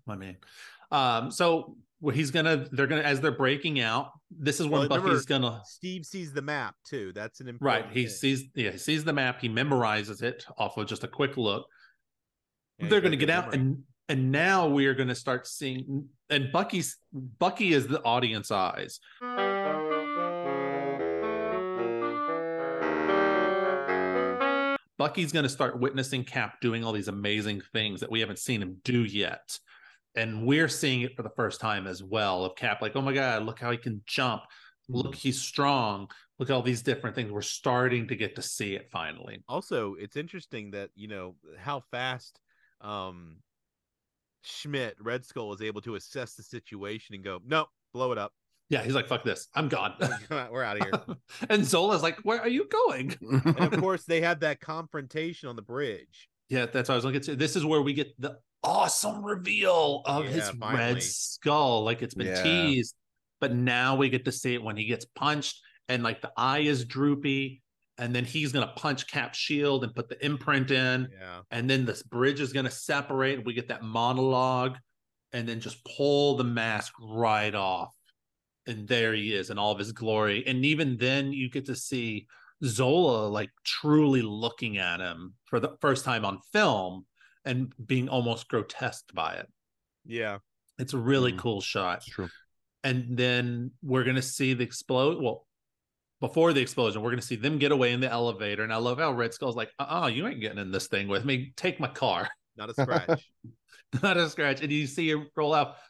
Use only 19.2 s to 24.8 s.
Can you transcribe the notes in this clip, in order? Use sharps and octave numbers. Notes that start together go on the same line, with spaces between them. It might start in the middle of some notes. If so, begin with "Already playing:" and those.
Already playing: B3
G3
D#3
D4
F3
C#3
E2
E2
A3
F#3
A#2
D4
E3
C#3
D#2
G3
F#3
C#3
F#2
B3
C#4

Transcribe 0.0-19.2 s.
I mean, um, so he's gonna they're gonna as they're breaking out. This is when Well, Bucky's gonna Steve sees the map too. That's an important right. He thing. sees yeah he sees the map. He memorizes it off of just a quick look. Yeah, they're going to get out and and now we are going to start seeing and Bucky's Bucky is the audience eyes.